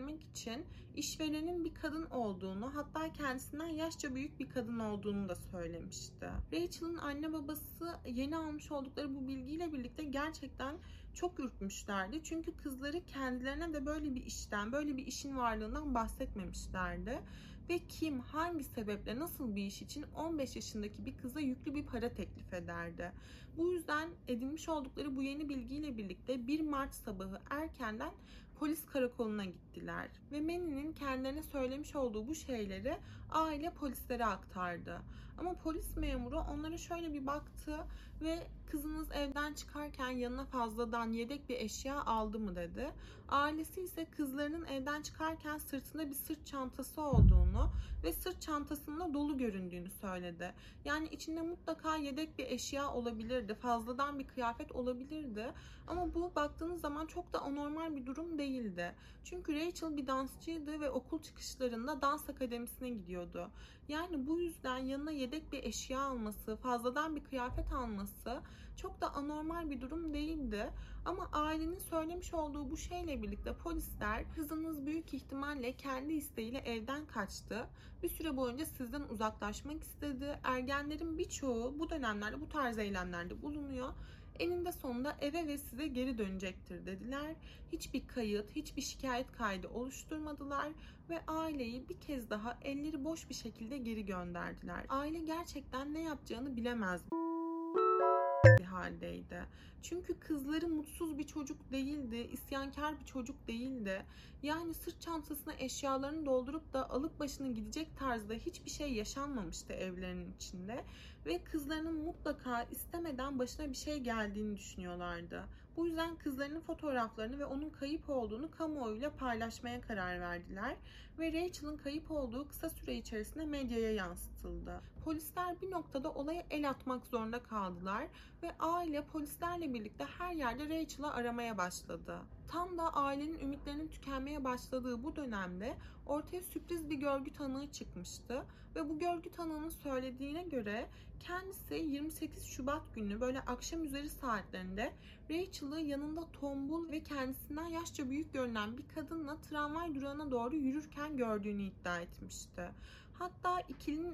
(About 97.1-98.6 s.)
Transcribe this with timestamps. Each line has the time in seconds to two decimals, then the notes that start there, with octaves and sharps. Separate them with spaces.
97.12 E4
97.75 F#4 A4 E6
98.00 C#5 F5 B5
98.44 A2 C5 A6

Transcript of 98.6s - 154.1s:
bir haldeydi. Çünkü kızları mutsuz bir çocuk değildi, isyankar bir çocuk değildi. Yani sırt çantasına eşyalarını doldurup da alıp başını gidecek tarzda hiçbir şey yaşanmamıştı evlerinin içinde ve kızlarının mutlaka istemeden başına bir şey geldiğini düşünüyorlardı. Bu yüzden kızlarının fotoğraflarını ve onun kayıp olduğunu kamuoyuyla paylaşmaya karar verdiler ve Rachel'ın kayıp olduğu kısa süre içerisinde medyaya yansıtıldı. Polisler bir noktada olaya el atmak zorunda kaldılar ve aile polislerle birlikte her yerde Rachel'ı aramaya başladı. Tam da ailenin ümitlerinin tükenmeye başladığı bu dönemde ortaya sürpriz bir görgü tanığı çıkmıştı. Ve bu görgü tanığının söylediğine göre kendisi 28 Şubat günü böyle akşam üzeri saatlerinde Rachel'ı yanında tombul ve kendisinden yaşça büyük görünen bir kadınla tramvay durağına doğru yürürken gördüğünü iddia etmişti. Hatta ikilinin